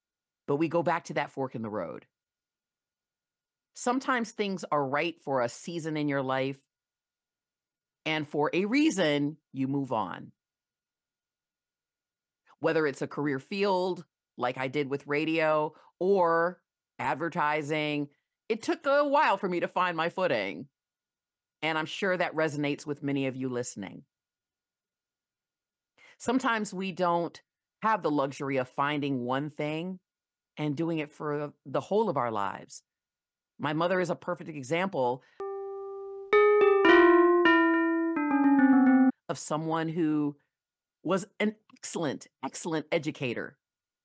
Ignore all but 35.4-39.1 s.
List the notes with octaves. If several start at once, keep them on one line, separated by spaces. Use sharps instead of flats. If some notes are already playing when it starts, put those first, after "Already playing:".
Already playing: G4
G#4
G4
E4
F4
E4
E4
D4
C#4
C#4
C4
B3
C4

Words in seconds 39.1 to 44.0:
of someone who was an excellent, excellent educator.